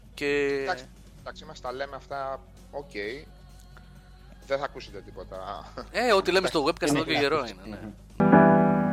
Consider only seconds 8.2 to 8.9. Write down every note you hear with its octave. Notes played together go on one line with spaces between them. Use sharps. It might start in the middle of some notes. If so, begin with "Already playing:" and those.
Already playing: E3 G3 B3
E3 G3 B3 E4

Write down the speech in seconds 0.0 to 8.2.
Και. Εντάξει, εντάξει, μας τα λέμε αυτά, οκ. Δεν θα ακούσετε τίποτα. Ε, ό,τι λέμε στο webcast Είναι εδώ και γερό είναι. κλασικό. Ναι. Μμμ.